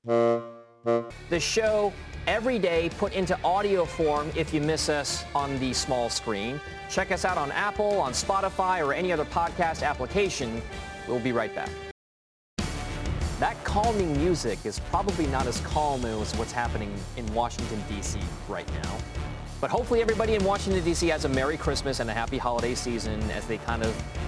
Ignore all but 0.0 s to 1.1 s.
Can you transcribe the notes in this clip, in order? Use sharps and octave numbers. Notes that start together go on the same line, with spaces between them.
A#2
A#2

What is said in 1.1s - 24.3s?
the show every day put into audio form if you miss us on the small screen. Check us out on Apple, on Spotify, or any other podcast application. We'll be right back. That calming music is probably not as calm as what's happening in Washington, D.C. right now. But hopefully everybody in Washington, D.C. has a Merry Christmas and a happy holiday season as they kind of